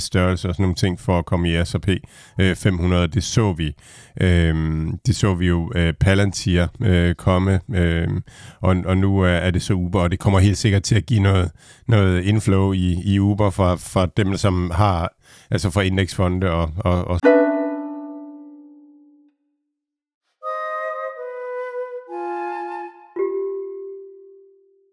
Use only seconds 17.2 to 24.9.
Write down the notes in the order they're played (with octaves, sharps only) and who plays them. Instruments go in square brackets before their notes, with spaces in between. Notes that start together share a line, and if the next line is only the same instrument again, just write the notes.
[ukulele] C#4 D4 B4 E5
[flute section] C5 D#5 D#6
B4
F4 G#5 A5
[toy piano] F4 G4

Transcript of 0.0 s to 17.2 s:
størrelse og sådan nogle ting for at komme i S&P uh, 500. Det så vi. Uh, det så vi jo Palantir komme, og, og nu er det så Uber, og det kommer helt sikkert til at give noget noget inflow i, i Uber fra, fra dem, som har, altså fra indeksfonde og, og, og